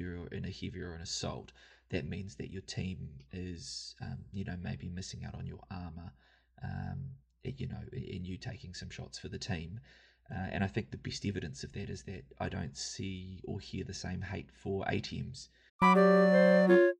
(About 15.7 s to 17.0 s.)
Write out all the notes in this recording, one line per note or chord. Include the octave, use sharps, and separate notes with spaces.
F#3 B5 D6
G4 D5
C5
F4 C#5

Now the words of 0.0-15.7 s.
you're in a heavier or an assault, that means that your team is um, you know maybe missing out on your armor, um, you know, in you taking some shots for the team. Uh, and I think the best evidence of that is that I don't see or hear the same hate for ATMs